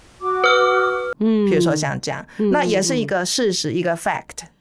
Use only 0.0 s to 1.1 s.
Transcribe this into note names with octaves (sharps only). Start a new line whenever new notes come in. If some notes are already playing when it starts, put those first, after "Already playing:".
F#4 D6
B4 F6